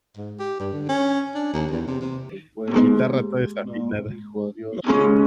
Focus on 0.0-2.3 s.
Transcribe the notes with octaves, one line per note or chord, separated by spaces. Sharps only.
G#2
G4
G2
D3
C#4
D4
D#2
E2
C3
C3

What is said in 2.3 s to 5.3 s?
fue. guitarra toda No desafinada? dijo adiós